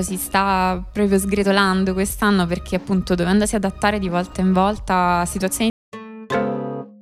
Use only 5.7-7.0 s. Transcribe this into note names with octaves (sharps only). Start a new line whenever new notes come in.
A3
C#3 G#3 B3 G4 A4 C5 C6